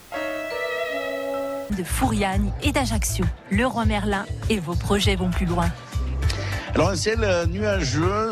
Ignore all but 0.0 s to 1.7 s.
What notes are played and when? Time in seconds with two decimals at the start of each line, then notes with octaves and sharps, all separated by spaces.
0.12 D#4 C#5 E5 F5
0.50 A#4 B4 D5
0.92 C#4
1.34 E6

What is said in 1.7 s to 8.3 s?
de Fouriagne et d'Ajaccio. Leroy Merlin et vos projets vont plus loin. Alors un ciel euh, nuageux,